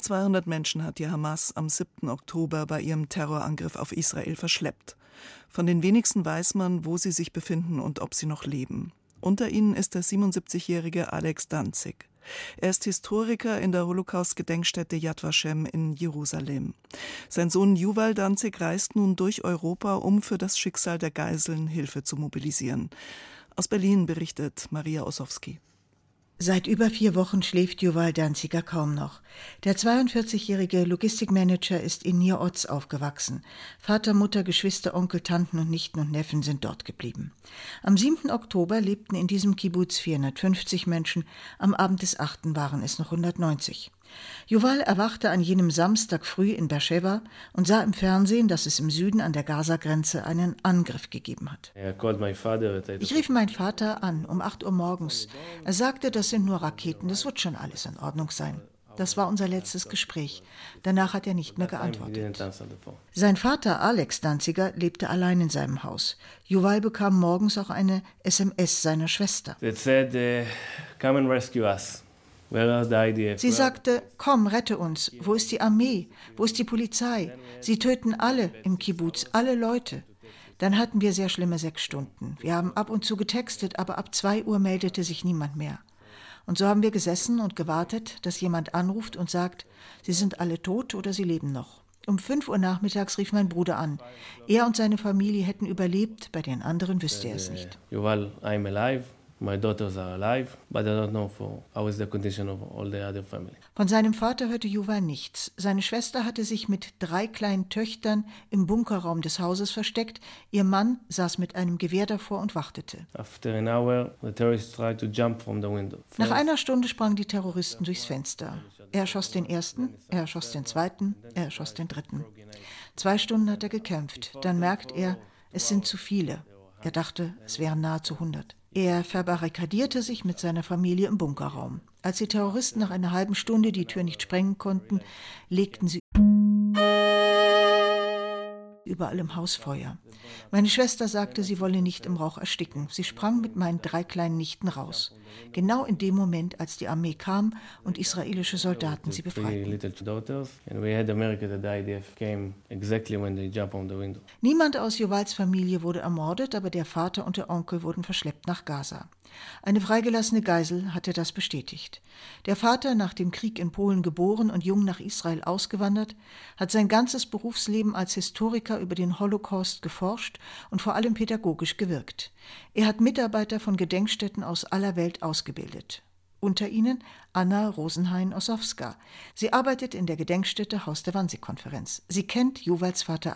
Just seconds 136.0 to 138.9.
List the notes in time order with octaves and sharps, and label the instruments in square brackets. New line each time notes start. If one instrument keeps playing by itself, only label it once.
[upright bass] G#3
[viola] G#4 D#5